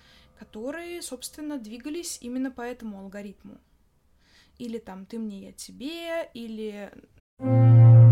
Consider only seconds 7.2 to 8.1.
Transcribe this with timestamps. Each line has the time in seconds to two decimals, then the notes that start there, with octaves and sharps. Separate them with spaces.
7.42 A#2 C4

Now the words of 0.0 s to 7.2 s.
которые, собственно, двигались именно по этому алгоритму. Или там «ты мне, я тебе», или